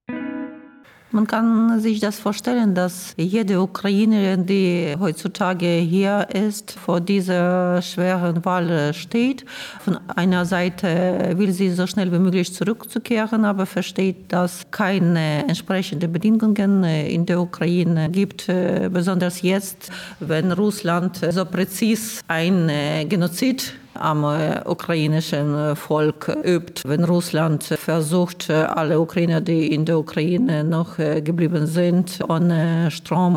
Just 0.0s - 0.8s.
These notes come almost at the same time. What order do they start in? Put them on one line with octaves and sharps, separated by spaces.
B3 D#4 B4 C#4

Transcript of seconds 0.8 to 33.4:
Man kann sich das vorstellen, dass jede Ukrainerin, die heutzutage hier ist, vor dieser schweren Wahl steht. Von einer Seite will sie so schnell wie möglich zurückzukehren, aber versteht, dass keine entsprechenden Bedingungen in der Ukraine gibt, besonders jetzt, wenn Russland so präzise ein Genozid am äh, ukrainischen äh, Volk übt. Wenn Russland versucht, äh, alle Ukrainer, die in der Ukraine noch geblieben sind, ohne Strom,